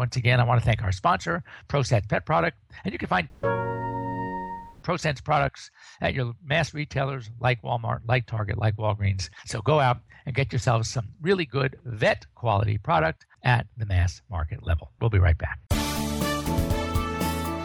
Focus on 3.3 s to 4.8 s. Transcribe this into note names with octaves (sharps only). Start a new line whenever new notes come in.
F#2 A#2 A#4 C#5 A#5